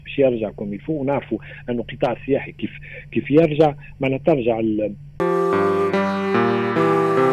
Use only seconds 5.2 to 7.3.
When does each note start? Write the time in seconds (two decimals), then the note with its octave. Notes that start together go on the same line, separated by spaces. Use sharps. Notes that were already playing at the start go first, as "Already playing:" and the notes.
Already playing: F3 G4
5.52 G2
5.93 G3 G4
6.34 A#2
6.75 E3 G4
7.17 C3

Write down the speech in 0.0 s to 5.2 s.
باش يرجع comme il faut ونعرفوا انه القطاع السياحي كيف كيف يرجع. معناتها ترجع